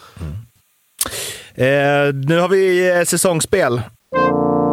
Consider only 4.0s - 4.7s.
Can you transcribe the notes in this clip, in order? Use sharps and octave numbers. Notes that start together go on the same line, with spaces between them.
F2 D3 A#3 C5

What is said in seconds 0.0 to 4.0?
Eh, nu har vi eh, säsongsspel